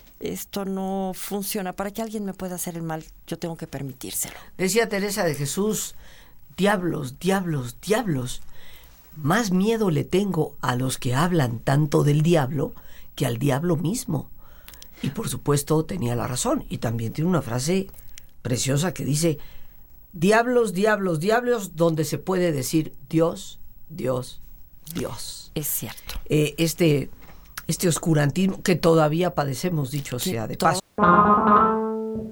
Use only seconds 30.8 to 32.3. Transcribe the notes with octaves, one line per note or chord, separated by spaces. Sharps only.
G#3
F3
G#3
G#3
A3
G#3
A3